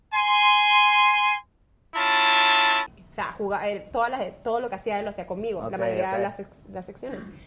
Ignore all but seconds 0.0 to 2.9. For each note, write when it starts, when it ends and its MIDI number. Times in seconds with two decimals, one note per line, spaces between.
0.14 1.34 80
0.14 1.34 84
1.95 2.80 61
1.95 2.80 64
1.95 2.80 65
1.95 2.80 81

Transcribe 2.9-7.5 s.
O sea, jugaba, eh, todas las, todo lo que hacía él lo hacía conmigo, Ok, la mayoría ok. de las, las secciones.